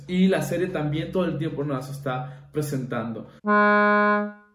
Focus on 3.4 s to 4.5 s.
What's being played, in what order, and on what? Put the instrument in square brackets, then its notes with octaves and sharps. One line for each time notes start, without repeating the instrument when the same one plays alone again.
[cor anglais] G#3